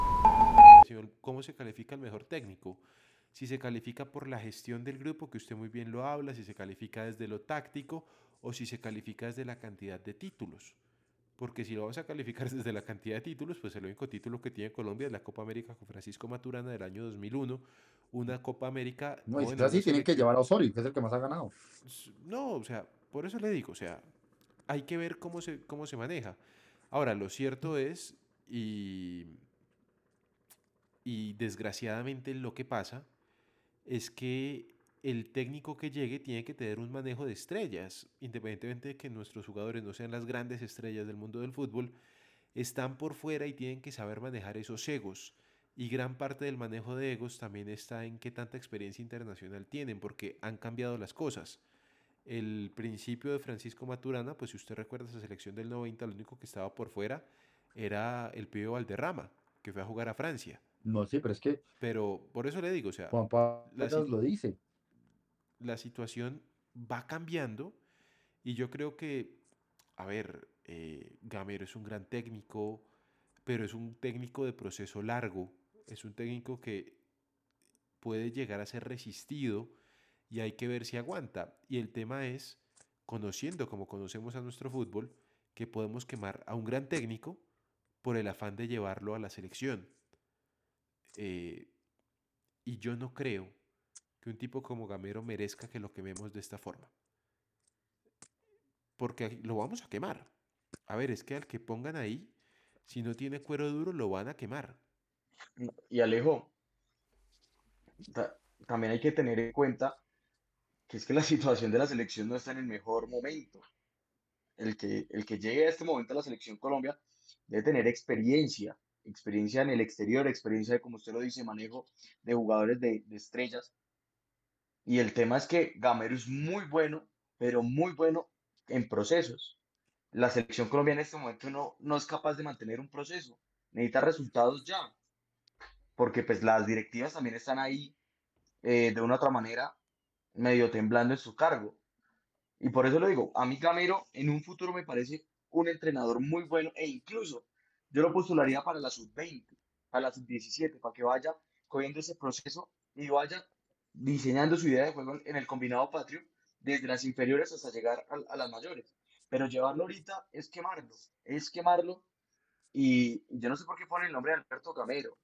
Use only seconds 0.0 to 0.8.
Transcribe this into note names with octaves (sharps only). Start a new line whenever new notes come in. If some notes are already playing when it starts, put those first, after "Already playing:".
Already playing: B5
A5
A5
G#5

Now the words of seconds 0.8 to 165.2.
sino cómo se califica el mejor técnico. Si se califica por la gestión del grupo, que usted muy bien lo habla, si se califica desde lo táctico o si se califica desde la cantidad de títulos. Porque si lo vamos a calificar desde la cantidad de títulos, pues el único título que tiene Colombia es la Copa América con Francisco Maturana del año 2001. Una Copa América, No, bueno, es así, tienen que llevar a Osorio, que es el que más ha ganado. No, o sea, por eso le digo, o sea, hay que ver cómo se, cómo se maneja. Ahora, lo cierto es, y, y desgraciadamente lo que pasa, es que el técnico que llegue tiene que tener un manejo de estrellas, independientemente de que nuestros jugadores no sean las grandes estrellas del mundo del fútbol, están por fuera y tienen que saber manejar esos egos. Y gran parte del manejo de egos también está en qué tanta experiencia internacional tienen, porque han cambiado las cosas. El principio de Francisco Maturana, pues si usted recuerda esa selección del 90, lo único que estaba por fuera era el pibe Valderrama, que fue a jugar a Francia. No, sí, pero es que Pero por eso le digo, o sea, Juan Pablo la, lo dice. La situación va cambiando y yo creo que, a ver, eh, Gamero es un gran técnico, pero es un técnico de proceso largo, es un técnico que puede llegar a ser resistido y hay que ver si aguanta. Y el tema es, conociendo como conocemos a nuestro fútbol, que podemos quemar a un gran técnico por el afán de llevarlo a la selección. Eh, y yo no creo un tipo como Gamero merezca que lo quememos de esta forma. Porque lo vamos a quemar. A ver, es que al que pongan ahí, si no tiene cuero duro, lo van a quemar. Y Alejo, ta- también hay que tener en cuenta que es que la situación de la selección no está en el mejor momento. El que, el que llegue a este momento a la selección Colombia debe tener experiencia, experiencia en el exterior, experiencia de, como usted lo dice, manejo de jugadores de estrellas. Y el tema es que Gamero es muy bueno, pero muy bueno en procesos. La selección colombiana en este momento no, no es capaz de mantener un proceso. Necesita resultados ya porque pues las directivas también están ahí eh, de una u otra manera medio temblando en su cargo. Y por eso lo digo, a mí Gamero en un futuro me parece un entrenador muy bueno e incluso yo lo postularía para la sub-20, para la sub-17, para que vaya cogiendo ese proceso y vaya diseñando su idea de juego en el combinado patrio desde las inferiores hasta llegar a, las mayores. pero llevarlo ahorita es quemarlo, es quemarlo. Y yo no sé por qué pone el nombre de Alberto Gamero.